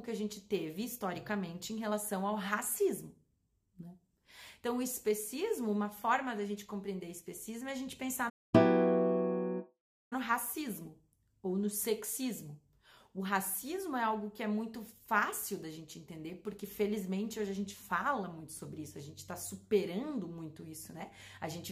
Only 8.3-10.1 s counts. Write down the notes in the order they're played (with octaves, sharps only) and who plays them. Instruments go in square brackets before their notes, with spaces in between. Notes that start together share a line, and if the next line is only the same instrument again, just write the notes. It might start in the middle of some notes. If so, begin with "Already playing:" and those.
[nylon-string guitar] F#3 B3 E4 G4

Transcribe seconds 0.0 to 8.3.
que a gente teve historicamente em relação ao racismo. Né? Então, o especismo, uma forma da gente compreender especismo é a gente pensar